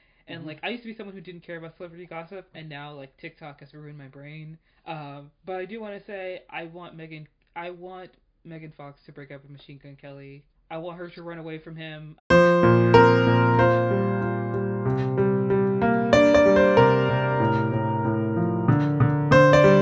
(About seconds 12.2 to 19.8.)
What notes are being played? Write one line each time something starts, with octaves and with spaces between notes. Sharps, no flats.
F3 C5
A#2
C4 A#4
A#2
F4 C5
G3
F4
G3
C3
G3
G3
A#3
D4 D5
D5
G3
C5
C3 A#4
C3
A2
A2
A2
F3
D3
D3
D3 C5
D5
G3